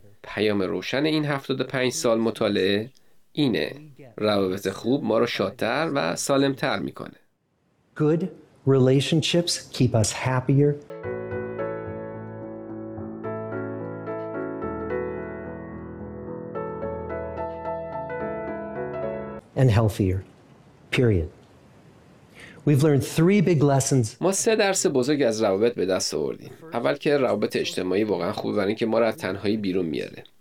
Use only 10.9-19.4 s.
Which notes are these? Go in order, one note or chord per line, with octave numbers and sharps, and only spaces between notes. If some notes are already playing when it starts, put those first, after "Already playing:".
Already playing: E3 A4 C#5
A1 F#4 B4
A1 F#4 B4
E3 A4 C#5
A1
A2
A2
A2
A1
A2 E4 A4
A2 C#4 F#4
E3
E3 E4 A4
E3 C#4 F#4
E1 E4 A4
A4
E2 F#4 B4
E3
E2
E1
E1
E2
E3 A4 C#5
E1 A4 C#5
E3 B4 E5
E3 E5 A5
E3 E5 A5
C#3 E5 A5
B4
C#2 E4 A4
C#2 E4
C#3 F#4 B4
E5
C#2 A4 C#5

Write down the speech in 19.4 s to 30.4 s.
and healthier. Period. We've learned three big lessons. ما سه درس بزرگ از روابط به دست آوردیم. اول که روابط اجتماعی واقعا خوبه برای اینکه ما رو از تنهایی بیرون میاره.